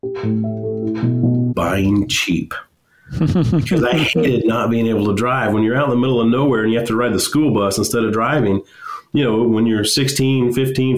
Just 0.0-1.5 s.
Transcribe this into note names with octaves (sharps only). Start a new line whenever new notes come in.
G4
A2
E5
A3
E4
B2
B2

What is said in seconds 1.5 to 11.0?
buying cheap. because I hated not being able to drive. When you're out in the middle of nowhere and you have to ride the school bus instead of driving, you know, when you're 16, 15,